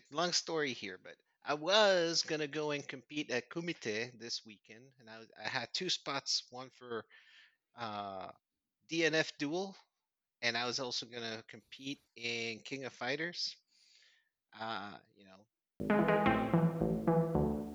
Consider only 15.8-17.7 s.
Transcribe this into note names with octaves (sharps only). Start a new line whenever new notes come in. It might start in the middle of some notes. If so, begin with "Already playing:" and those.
Already playing: G#1
G#3
E3
G#3
A1 C4
E3
A1
E3
D2